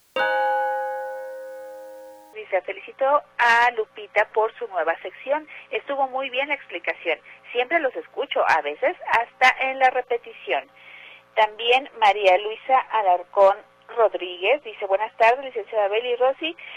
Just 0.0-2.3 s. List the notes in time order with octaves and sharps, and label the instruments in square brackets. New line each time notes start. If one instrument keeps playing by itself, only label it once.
[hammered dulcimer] D#4 G#5 [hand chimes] C5 F#6